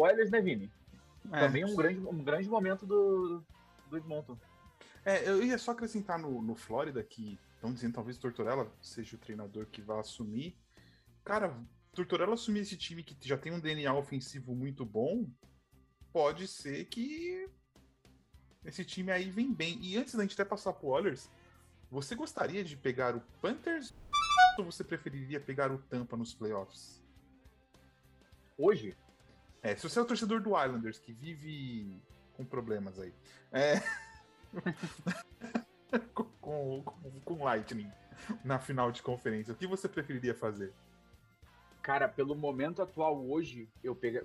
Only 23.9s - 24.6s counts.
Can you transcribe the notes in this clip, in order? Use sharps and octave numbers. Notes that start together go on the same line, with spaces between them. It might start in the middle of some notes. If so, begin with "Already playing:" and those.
D6
E6
D6
F#5